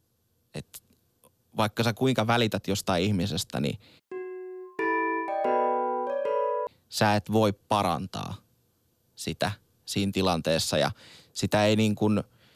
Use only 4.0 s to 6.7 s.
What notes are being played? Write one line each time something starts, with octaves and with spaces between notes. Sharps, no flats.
F#4
E4 G4 A4 B5 A6 D7
D5 D#5 G5
B3 F#4 A4 B4 G5 B5
C#5 D5
A4 B4 D5 B5